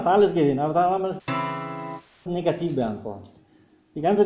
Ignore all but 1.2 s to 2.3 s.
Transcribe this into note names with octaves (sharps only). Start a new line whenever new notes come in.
C#3 E3 C4 E4